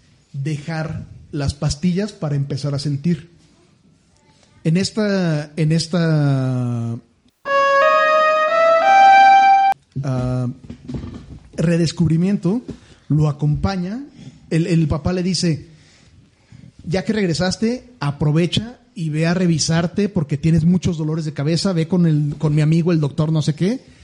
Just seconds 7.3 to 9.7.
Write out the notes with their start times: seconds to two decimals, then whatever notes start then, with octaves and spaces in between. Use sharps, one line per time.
7.47 C#5
7.82 D#5
8.50 E5
8.84 G5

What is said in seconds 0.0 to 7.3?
dejar las pastillas para empezar a sentir. En esta, en esta